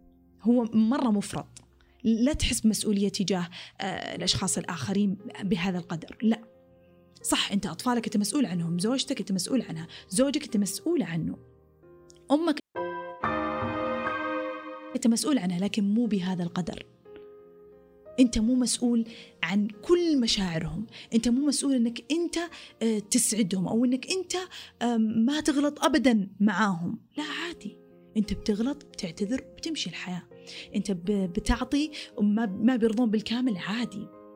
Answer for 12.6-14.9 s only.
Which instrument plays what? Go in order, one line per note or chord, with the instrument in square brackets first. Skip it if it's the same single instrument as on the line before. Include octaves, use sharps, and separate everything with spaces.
[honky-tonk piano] F3 C5 B5
[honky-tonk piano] D2 D6 A6 [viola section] D#4 C5 D#5
[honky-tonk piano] A#1
C#6 D#6 G6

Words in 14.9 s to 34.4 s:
أنت مسؤول عنها لكن مو بهذا القدر. أنت مو مسؤول عن كل مشاعرهم أنت مو مسؤول أنك أنت آه، تسعدهم أو أنك أنت ما تغلط أبدا معاهم. لا عادي. أنت بتغلط بتعتذر بتمشي الحياة. أنت بتعطي ما بيرضون بالكامل عادي.